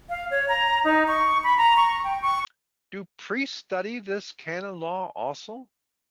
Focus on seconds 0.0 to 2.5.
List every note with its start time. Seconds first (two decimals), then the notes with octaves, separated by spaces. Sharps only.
0.10 F5
0.31 C#5
0.49 A#5
0.84 D#4
1.08 C#6
1.44 B5
1.58 A#5
1.77 C#6
2.04 G5
2.22 C#6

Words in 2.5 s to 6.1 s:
do priests study this canon law also?